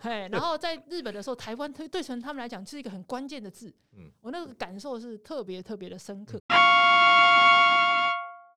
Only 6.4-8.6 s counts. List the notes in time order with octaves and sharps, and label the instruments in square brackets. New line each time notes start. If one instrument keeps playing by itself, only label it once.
[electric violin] F5 C#6